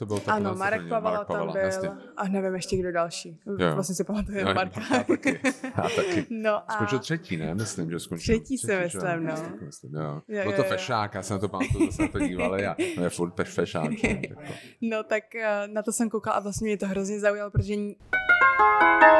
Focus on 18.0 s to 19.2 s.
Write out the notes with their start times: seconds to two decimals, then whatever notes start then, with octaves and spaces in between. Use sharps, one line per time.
18.13 F#5
18.29 F5
18.41 C5
18.59 G#4
18.80 E4 F#5
19.01 D#4 G#5 A5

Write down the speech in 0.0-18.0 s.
To byl tam ano, Marek Pavala, Marek Pavala tam byl jasně. a nevím ještě kdo další. Jo. Vlastně si pamatuju no, Marka. Já taky. Já taky. No a... Skončil třetí, ne? Myslím, že skončil. Třetí, třetí si myslím, no. Myslím, jo. Jo, Byl to jo, fešák, já jsem na to pamatuju, že jsem to díval, já, no je furt peš fešák. no tak uh, na to jsem koukala a vlastně mě to hrozně zaujalo, protože